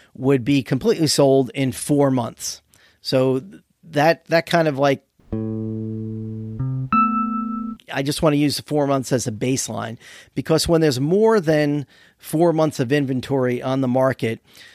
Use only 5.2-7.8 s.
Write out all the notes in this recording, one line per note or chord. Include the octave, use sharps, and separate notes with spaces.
A2
C3
A3 B3 E6